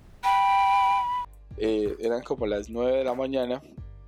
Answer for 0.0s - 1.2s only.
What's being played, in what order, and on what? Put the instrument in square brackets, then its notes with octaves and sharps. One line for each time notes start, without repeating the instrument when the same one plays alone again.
[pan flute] G5 [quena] B5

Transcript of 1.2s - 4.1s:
Eh, eran como las 9 de la mañana